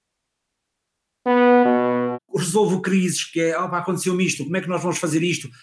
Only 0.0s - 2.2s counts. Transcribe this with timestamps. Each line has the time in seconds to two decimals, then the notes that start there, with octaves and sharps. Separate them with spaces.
1.26 B3
1.65 B2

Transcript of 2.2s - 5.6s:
resolvo crises, que é, opa, aconteceu-me isto, como é que nós vamos fazer isto?